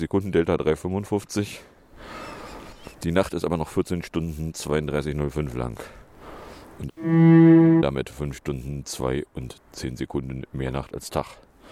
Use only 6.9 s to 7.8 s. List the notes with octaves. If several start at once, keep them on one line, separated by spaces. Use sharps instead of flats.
E3